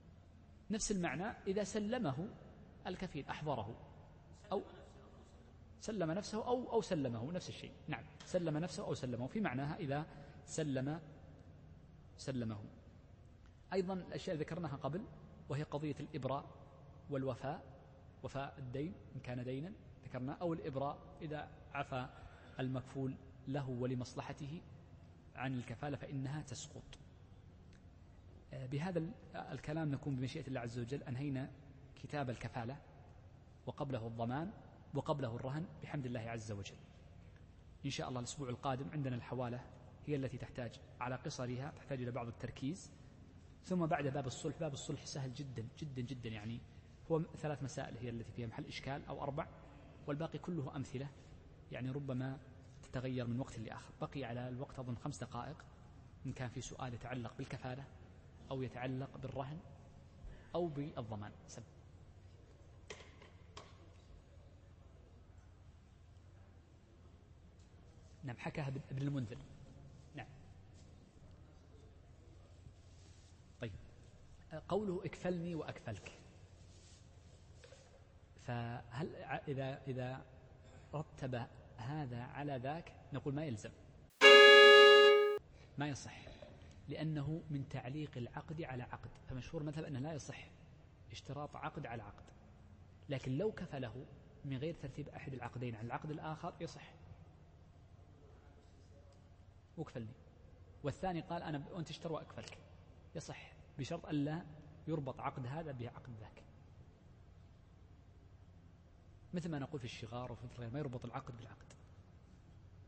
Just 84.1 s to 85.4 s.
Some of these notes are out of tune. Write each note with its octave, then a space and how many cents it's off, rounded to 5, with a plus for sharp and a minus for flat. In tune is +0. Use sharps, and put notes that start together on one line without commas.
G#4 +0 C#5 +20